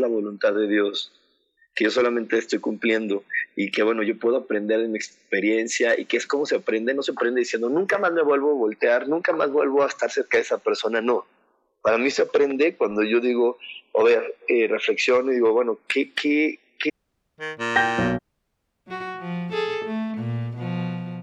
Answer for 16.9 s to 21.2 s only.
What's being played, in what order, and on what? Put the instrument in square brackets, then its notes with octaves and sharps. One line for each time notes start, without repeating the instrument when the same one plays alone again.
[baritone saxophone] D#3
A#2
[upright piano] G5 G6 A#6
B1
[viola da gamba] F#3 F#4
F3
G#4 A4
A3
A#2
B2 F3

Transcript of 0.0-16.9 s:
la voluntad de Dios, que yo solamente estoy cumpliendo y que bueno, yo puedo aprender de mi experiencia y que es como se aprende, no se aprende diciendo nunca más me vuelvo a voltear, nunca más vuelvo a estar cerca de esa persona, no. Para mí se aprende cuando yo digo, a ver, eh, reflexiono y digo, bueno, ¿qué, qué,